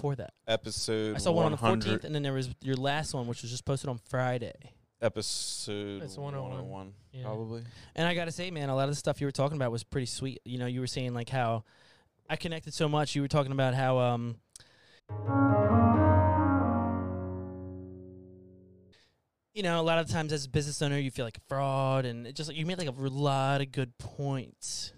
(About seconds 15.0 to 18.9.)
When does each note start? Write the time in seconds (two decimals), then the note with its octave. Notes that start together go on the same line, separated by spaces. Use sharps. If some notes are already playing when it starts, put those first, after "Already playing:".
15.09 G#2
15.25 A#2 C#4
15.48 G#2 G#3
15.62 F#2
15.71 G#2 A#3
15.94 F#2 D#4
16.17 D#4
16.40 C#4
16.61 A#3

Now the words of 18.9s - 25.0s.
you know, a lot of times as a business owner, you feel like a fraud, and it just like you made like a lot of good points.